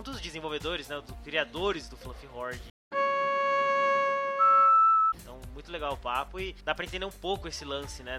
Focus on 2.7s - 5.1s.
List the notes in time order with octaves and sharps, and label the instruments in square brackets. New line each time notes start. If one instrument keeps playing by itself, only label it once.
[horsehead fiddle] C#5
[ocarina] E6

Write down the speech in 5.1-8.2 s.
Então, muito legal o papo e dá pra entender um pouco esse lance, né?